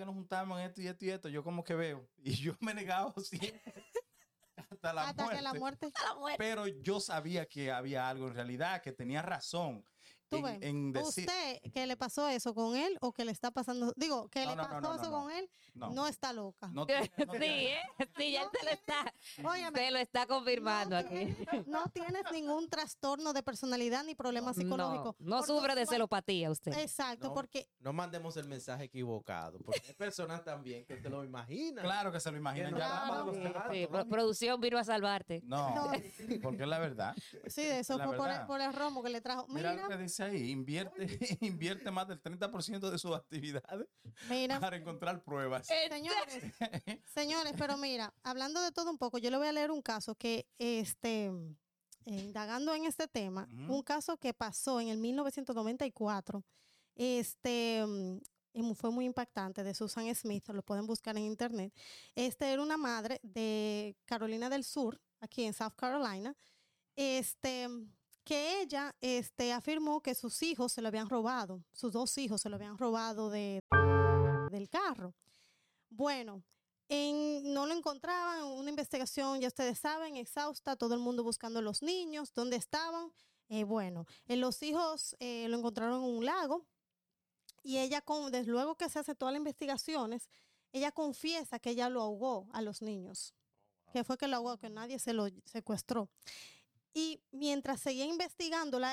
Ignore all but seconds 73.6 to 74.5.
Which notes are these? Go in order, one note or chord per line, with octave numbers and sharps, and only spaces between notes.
F#2 C#3 A4 D6 G6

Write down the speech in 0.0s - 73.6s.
nos juntamos en esto y esto y esto, yo como que veo. Y yo me negaba siempre hasta la hasta muerte. que la muerte. Pero yo sabía que había algo en realidad, que tenía razón Tú en, decir... Usted que le pasó eso con él o que le está pasando, digo, que No, le no, no, pasó no, eso con él, No. no, está loca. No tiene- no Sí, ¿eh? Sí, ya No te lo está, Óyeme, te lo está confirmando no, aquí. tienes, no tienes ningún trastorno de personalidad ni problema psicológico. No, sufre de celopatía usted. Exacto, No. porque No mandemos el mensaje equivocado, porque hay personas también que se lo imaginan. Claro que se lo imaginan. Ya pro- producción vino a salvarte. No, No. porque es la verdad. sí, eso La fue por el, por el romo que le trajo. Mira, Mira, lo que dice ahí, invierte, invierte más del 30% de sus actividades mira. para encontrar pruebas. Señores, señores, pero mira, hablando de todo un poco, yo le voy a leer un caso que, este, eh, indagando en este tema, un caso que pasó en el 1994, este, mm, y mu- fue muy impactante, de Susan Smith, lo pueden buscar en internet. Este era una madre de Carolina del Sur, aquí en South Carolina, este, que ella este, afirmó que sus hijos se lo habían robado, sus dos hijos se lo habían robado de-